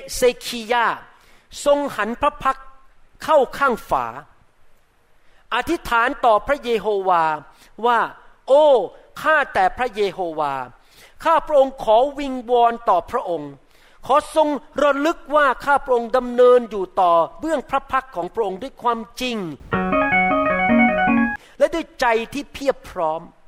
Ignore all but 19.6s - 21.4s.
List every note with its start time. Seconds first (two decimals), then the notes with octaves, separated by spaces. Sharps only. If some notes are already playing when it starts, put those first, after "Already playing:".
19.73 F#3 A#4
19.92 C#4 D#5
20.01 G#5
20.12 F#3 F#5
20.30 C#4 D#5
20.46 D#5
20.50 F#3 C#5
20.59 F#5
20.69 A#3 C#4 D#5
20.79 F#5
20.88 F#3 D#5
20.98 F#5
21.07 A#3 C#4 G#5
21.17 G#5